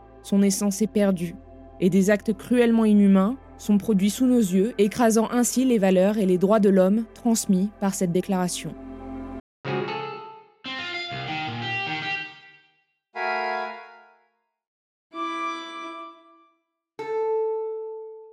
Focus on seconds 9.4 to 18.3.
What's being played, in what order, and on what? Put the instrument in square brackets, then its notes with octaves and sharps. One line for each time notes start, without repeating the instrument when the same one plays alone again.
[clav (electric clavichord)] C#3 F3 G#3 F#4 G#4
G#4 A4
[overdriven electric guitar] C4
F4
F5
C2
D#3
A#2
G4
D#3
G4
[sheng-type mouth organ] A3 F#4 A#4 F5 G#5 B5
[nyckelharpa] E4 D6
[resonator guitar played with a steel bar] A4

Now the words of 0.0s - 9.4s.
son essence est perdue, et des actes cruellement inhumains sont produits sous nos yeux, écrasant ainsi les valeurs et les droits de l'homme transmis par cette déclaration.